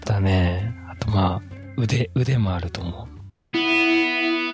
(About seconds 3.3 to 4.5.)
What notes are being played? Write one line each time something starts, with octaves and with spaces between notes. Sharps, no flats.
B3 E4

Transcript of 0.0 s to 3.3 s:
だね。あとまあ、腕、腕もあると思う。